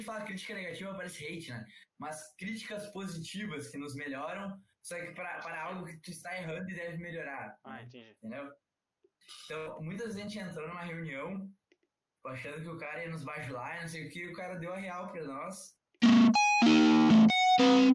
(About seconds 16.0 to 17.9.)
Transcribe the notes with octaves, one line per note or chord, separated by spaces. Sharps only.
G#3 A#3
G#5
A#3 D#4
E2 A3
F#5
C4 B4